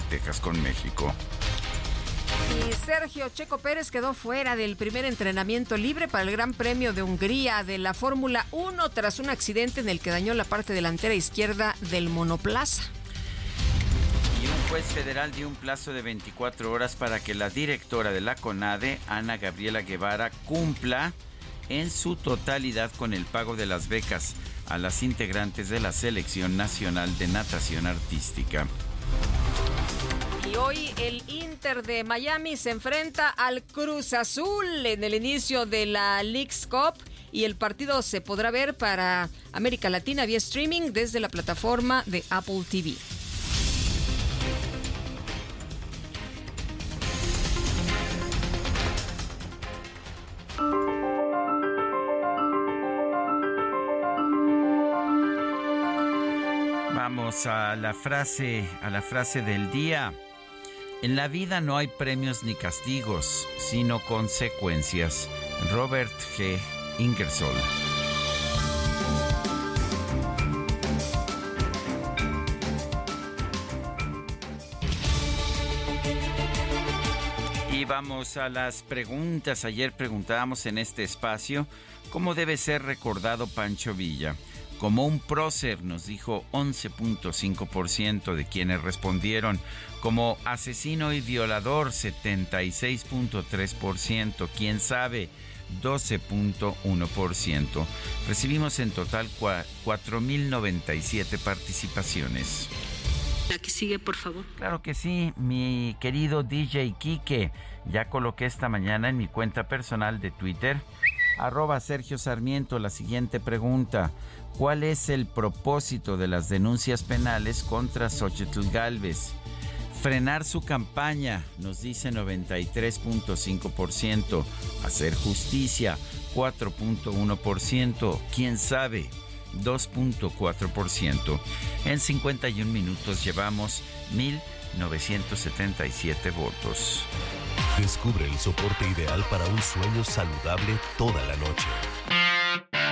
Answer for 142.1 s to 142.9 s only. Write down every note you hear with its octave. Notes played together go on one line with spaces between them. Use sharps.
F3
D2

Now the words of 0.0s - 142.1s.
Texas con México. Y Sergio Checo Pérez quedó fuera del primer entrenamiento libre para el Gran Premio de Hungría de la Fórmula 1 tras un accidente en el que dañó la parte delantera izquierda del monoplaza. Juez federal dio un plazo de 24 horas para que la directora de la CONADE, Ana Gabriela Guevara, cumpla en su totalidad con el pago de las becas a las integrantes de la Selección Nacional de Natación Artística. Y hoy el Inter de Miami se enfrenta al Cruz Azul en el inicio de la League's Cup y el partido se podrá ver para América Latina vía streaming desde la plataforma de Apple TV. A la frase, a la frase del día. En la vida no hay premios ni castigos, sino consecuencias. Robert G. Ingersoll. Y vamos a las preguntas. Ayer preguntábamos en este espacio cómo debe ser recordado Pancho Villa. Como un prócer, nos dijo 11.5% de quienes respondieron. Como asesino y violador, 76.3%. ¿Quién sabe? 12.1%. Recibimos en total 4.097 participaciones. La que sigue, por favor. Claro que sí, mi querido DJ Kike. Ya coloqué esta mañana en mi cuenta personal de Twitter, arroba Sergio Sarmiento, la siguiente pregunta. ¿Cuál es el propósito de las denuncias penales contra Xochitl Galvez? Frenar su campaña, nos dice 93.5%. Hacer justicia, 4.1%. ¿Quién sabe? 2.4%. En 51 minutos llevamos 1.977 votos. Descubre el soporte ideal para un sueño saludable toda la noche.